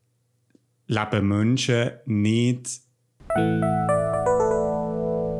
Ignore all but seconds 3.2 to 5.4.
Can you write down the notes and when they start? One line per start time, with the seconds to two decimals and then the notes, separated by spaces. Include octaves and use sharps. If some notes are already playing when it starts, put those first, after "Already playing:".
3.30 E5
3.35 A2 E3 A3 F#5
3.62 E5
3.89 D5
4.14 D5
4.26 B4
4.40 A4
4.51 B4